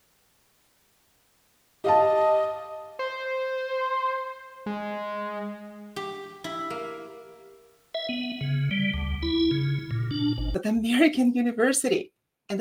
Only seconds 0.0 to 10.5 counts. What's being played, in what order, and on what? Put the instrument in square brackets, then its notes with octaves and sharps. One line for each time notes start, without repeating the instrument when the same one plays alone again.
[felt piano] G4 F5 A5 [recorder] D#5
[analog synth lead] C5
G#3
[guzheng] G4
E4
A#3
[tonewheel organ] E5
B3
C#3
G3
D2
E4
C#3
A#2
D4
G#1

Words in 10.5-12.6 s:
at American University, and